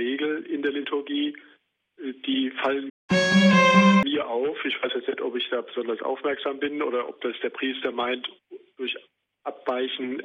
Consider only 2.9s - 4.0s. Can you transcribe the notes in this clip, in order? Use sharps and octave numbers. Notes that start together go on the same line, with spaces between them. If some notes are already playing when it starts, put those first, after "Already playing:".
F#3 C#5
G3
F#3 C5
G3